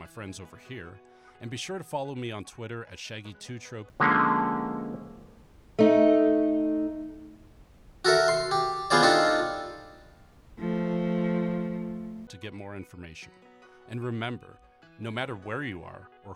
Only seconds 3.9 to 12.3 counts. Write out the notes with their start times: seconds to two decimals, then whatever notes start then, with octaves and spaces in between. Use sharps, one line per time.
4.00 D3 F3 G#3 A#3 C#4
5.79 A3 D#4
8.05 F#4 A4 A#4 E5
8.28 C6
8.51 G4
8.90 B3 F4 G#4 C5 D5
9.02 D4 D#4 F4 G4 A4 C5
10.59 F3 A3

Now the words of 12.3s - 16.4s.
to get more information. And remember, no matter where you are or